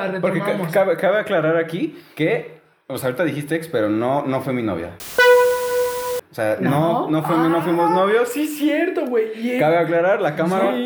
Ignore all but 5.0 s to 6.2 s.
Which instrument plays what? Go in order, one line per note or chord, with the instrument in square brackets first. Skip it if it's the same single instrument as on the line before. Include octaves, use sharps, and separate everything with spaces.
[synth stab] B4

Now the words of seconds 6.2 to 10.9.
O sea, no, ¿No? no, fue, no fuimos Ah, novios. Sí, cierto, güey. Cabe aclarar, la cámara, Sí.